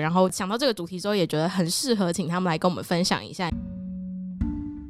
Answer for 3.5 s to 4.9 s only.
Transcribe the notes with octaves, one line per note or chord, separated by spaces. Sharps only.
F#3
D4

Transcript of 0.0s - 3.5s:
然后想到这个主题之后，也觉得很适合请他们来跟我们分享一下。